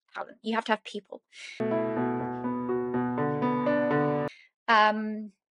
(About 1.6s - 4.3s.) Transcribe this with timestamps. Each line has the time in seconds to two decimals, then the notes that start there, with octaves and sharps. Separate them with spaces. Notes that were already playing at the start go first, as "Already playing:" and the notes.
Already playing: B2 A3
1.71 E4
1.97 B2
2.20 B2
2.44 B3
2.69 F#4
2.94 B2
3.18 D3
3.42 B3
3.66 D4
3.91 D3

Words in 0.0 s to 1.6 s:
talent, you have to have people.